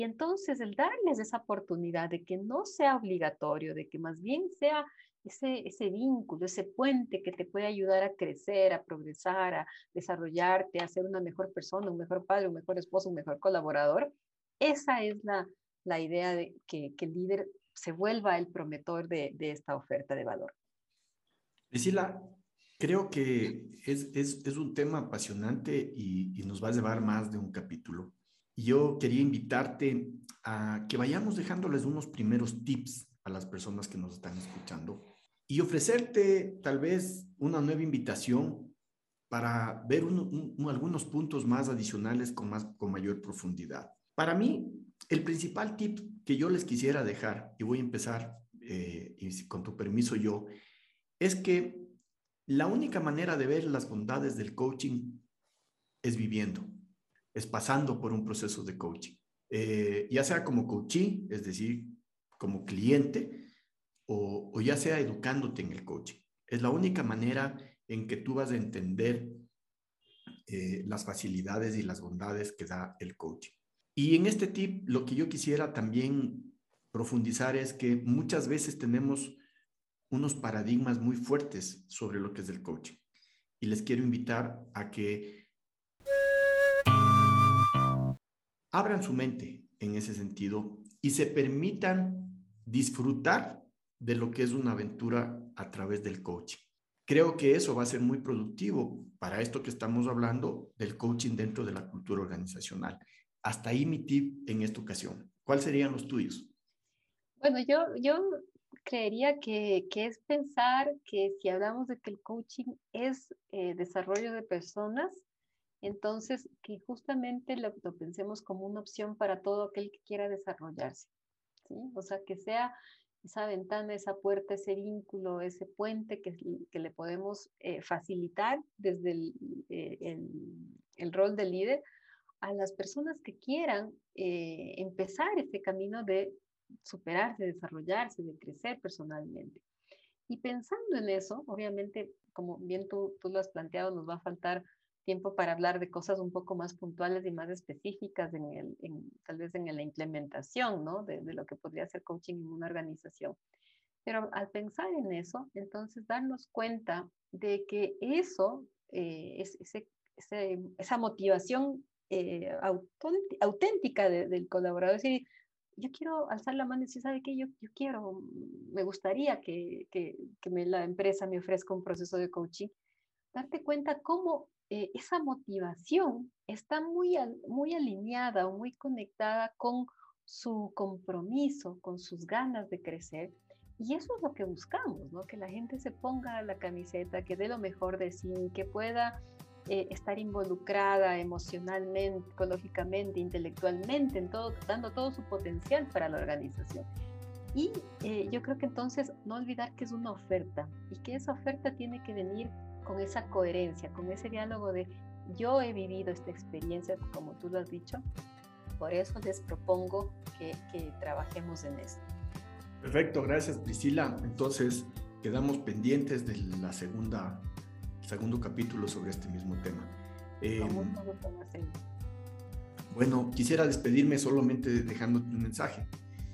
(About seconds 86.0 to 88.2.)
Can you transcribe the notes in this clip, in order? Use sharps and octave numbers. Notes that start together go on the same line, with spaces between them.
C#5
G#2 C3 G#3 D6
C2